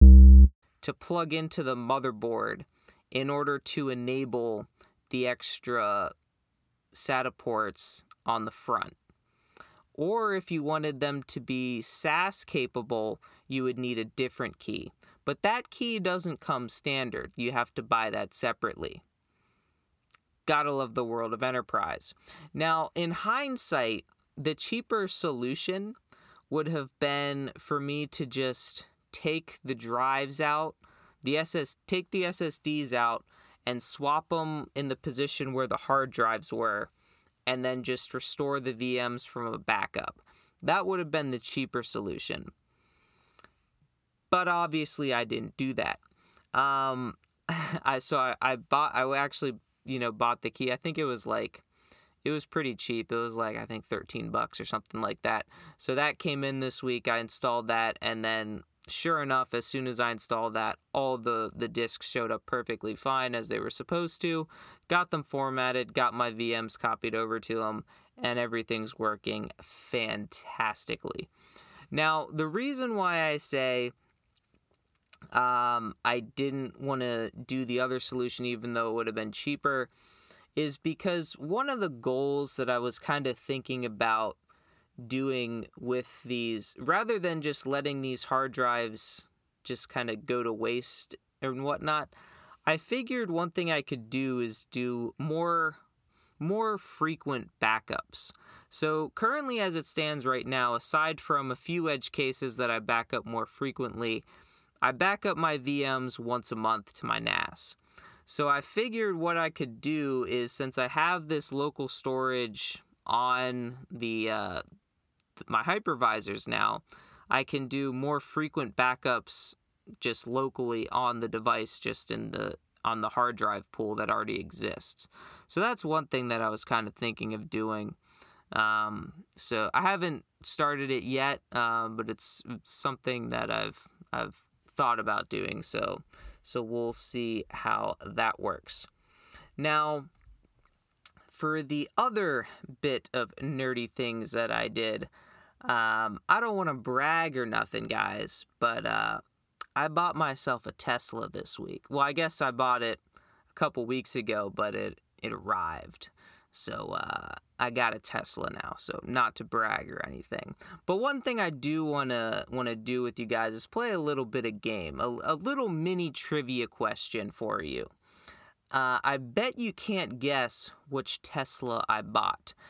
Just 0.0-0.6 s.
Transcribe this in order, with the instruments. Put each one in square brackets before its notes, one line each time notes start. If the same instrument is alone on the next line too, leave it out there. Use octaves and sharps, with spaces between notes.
[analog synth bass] C2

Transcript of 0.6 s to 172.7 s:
to plug into the motherboard in order to enable the extra SATA ports on the front. Or if you wanted them to be SAS capable, you would need a different key. But that key doesn't come standard, you have to buy that separately. Gotta love the world of enterprise. Now, in hindsight, the cheaper solution would have been for me to just take the drives out, the SS take the SSDs out and swap them in the position where the hard drives were and then just restore the VMs from a backup. That would have been the cheaper solution. but obviously I didn't do that. Um, I so I, I bought I actually you know bought the key. I think it was like it was pretty cheap. It was like I think 13 bucks or something like that. So that came in this week. I installed that and then sure enough as soon as I installed that all the the discs showed up perfectly fine as they were supposed to. Got them formatted, got my VMs copied over to them and everything's working fantastically. Now, the reason why I say um, I didn't want to do the other solution, even though it would have been cheaper, is because one of the goals that I was kind of thinking about doing with these, rather than just letting these hard drives just kind of go to waste and whatnot, I figured one thing I could do is do more more frequent backups. So, currently, as it stands right now, aside from a few edge cases that I back up more frequently, I back up my VMs once a month to my NAS. So I figured what I could do is since I have this local storage on the uh, my hypervisors now, I can do more frequent backups just locally on the device, just in the on the hard drive pool that already exists. So that's one thing that I was kind of thinking of doing. Um, so I haven't started it yet, um, but it's, something that I've I've thought about doing. So, so we'll see how that works. Now, for the other bit of nerdy things that I did, um, I don't want to brag or nothing, guys, but uh, I bought myself a Tesla this week. Well, I guess I bought it a couple weeks ago, but it it arrived. So uh, I got a Tesla now, so not to brag or anything. But one thing I do wanna wanna do with you guys is play a little bit of game, a, a little mini trivia question for you. Uh, I bet you can't guess which Tesla I bought,